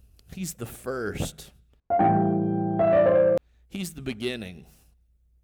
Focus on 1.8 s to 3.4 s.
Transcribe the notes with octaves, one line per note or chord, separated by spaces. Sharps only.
F5
A2 E3 G3 G5
E5
D5
C5